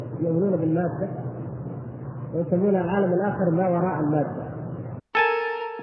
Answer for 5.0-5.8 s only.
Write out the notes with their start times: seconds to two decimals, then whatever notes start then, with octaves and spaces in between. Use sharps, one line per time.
5.15 A4 A#4 G#5 A5